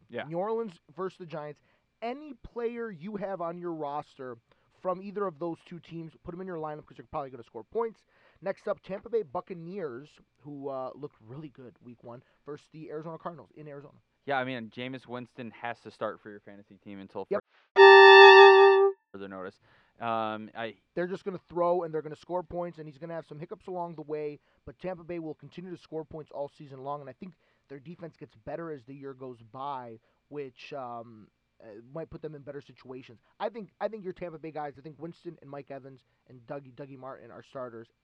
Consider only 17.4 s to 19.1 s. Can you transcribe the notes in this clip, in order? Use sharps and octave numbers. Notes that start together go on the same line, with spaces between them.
G4 A5 A#5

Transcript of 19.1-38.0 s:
further notice. Um, I They're just going to throw and they're going to score points, and he's going to have some hiccups along the way. But Tampa Bay will continue to score points all season long, and I think their defense gets better as the year goes by, which um, uh, might put them in better situations. I think I think your Tampa Bay guys. I think Winston and Mike Evans and Dougie Dougie Martin are starters